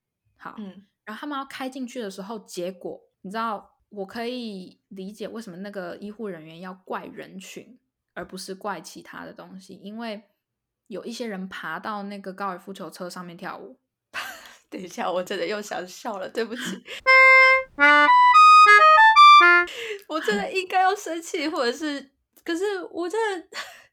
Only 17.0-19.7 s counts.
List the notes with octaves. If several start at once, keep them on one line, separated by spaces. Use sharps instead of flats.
C5
D4
B5
D#6
G#4
D#5
A5
D6
F4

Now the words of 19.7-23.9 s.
我真的应该要生气，或者是，可是我真的